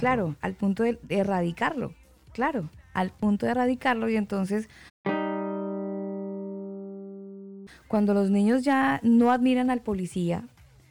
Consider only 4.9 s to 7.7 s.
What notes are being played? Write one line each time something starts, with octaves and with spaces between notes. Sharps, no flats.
G3 D#4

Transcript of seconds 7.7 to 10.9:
cuando los niños ya no admiran al policía,